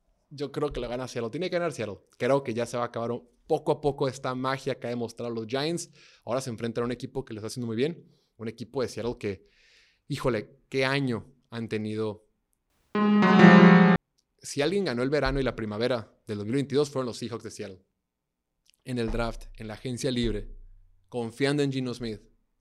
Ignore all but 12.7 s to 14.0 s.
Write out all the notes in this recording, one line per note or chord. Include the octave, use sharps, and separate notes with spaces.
G#3
F#3 G#3
F3 G3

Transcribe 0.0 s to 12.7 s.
Yo creo que lo gana Seattle. Tiene que ganar Seattle. Creo que ya se va a acabar poco a poco esta magia que ha demostrado los Giants. Ahora se enfrentan a un equipo que les está haciendo muy bien. Un equipo de Seattle que, híjole, qué año han tenido